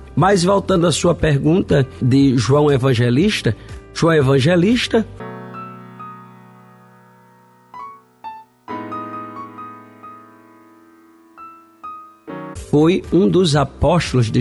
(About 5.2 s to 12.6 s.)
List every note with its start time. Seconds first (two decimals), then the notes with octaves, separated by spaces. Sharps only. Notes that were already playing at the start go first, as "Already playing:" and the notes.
Already playing: B2 F#3 A3
5.54 E6
5.99 D#6
7.74 B5
7.79 C#6
8.24 A5
8.68 A2 G#3 B3 D#4 B5
8.92 D#6
9.13 D#6
9.36 C#6
9.58 D#6
10.03 D#6
11.38 E6
11.84 D#6
12.28 D#3 F#3 C#4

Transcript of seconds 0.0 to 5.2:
Mas voltando à sua pergunta de João Evangelista, João Evangelista